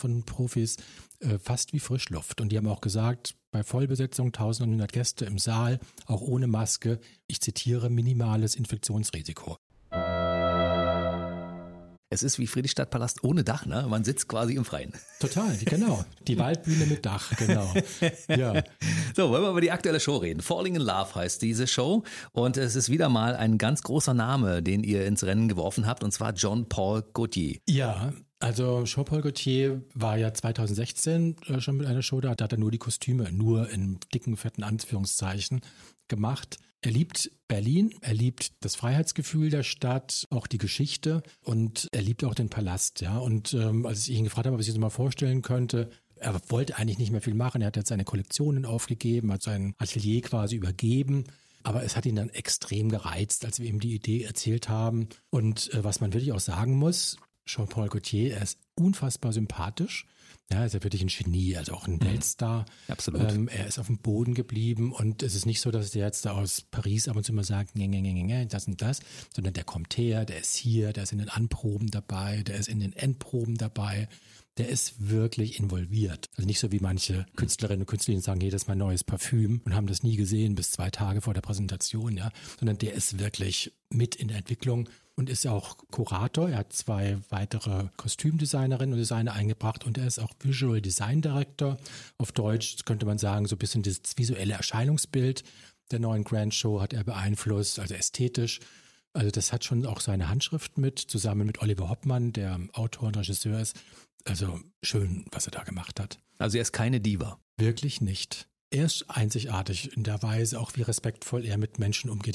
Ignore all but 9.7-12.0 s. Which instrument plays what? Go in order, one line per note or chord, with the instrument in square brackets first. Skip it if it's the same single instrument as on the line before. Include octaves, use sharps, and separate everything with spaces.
[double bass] F2 [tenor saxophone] E5